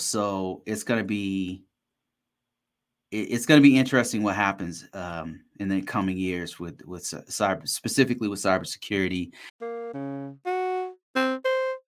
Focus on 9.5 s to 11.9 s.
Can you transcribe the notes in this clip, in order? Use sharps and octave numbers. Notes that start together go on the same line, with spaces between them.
A#3
C#3
F#4
C4
C5